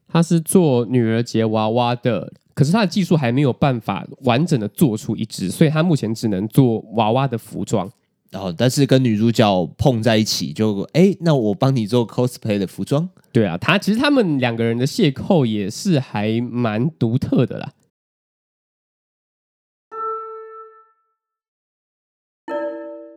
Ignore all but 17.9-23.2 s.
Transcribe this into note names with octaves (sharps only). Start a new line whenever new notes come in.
A4
E4 A#4 D5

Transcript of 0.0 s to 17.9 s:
他是做女儿节娃娃的，可是他的技术还没有办法完整的做出一只，所以他目前只能做娃娃的服装。然后，但是跟女主角碰在一起就，就哎，那我帮你做 cosplay 的服装。对啊，他其实他们两个人的邂逅也是还蛮独特的啦。